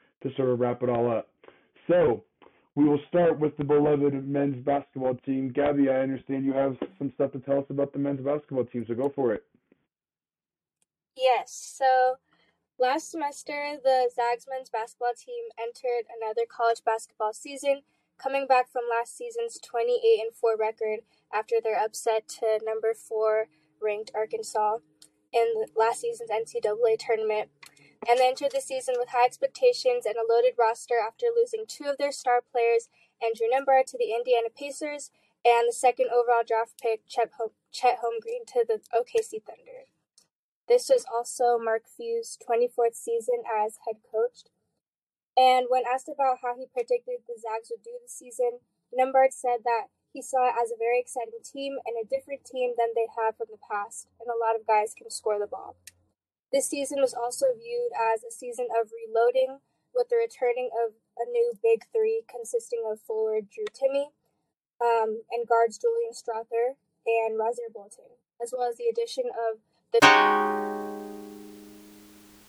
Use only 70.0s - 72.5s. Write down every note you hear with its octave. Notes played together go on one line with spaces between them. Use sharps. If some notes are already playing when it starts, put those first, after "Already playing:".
G#3 D#4 F#4 G4 C#5